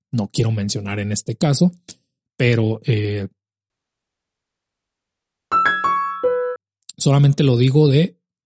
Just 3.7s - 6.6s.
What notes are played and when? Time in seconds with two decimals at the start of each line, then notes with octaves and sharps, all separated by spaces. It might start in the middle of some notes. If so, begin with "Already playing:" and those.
5.52 E6
5.66 G#6
5.84 C#6
6.23 B4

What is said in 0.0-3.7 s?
no quiero mencionar en este caso, pero eh,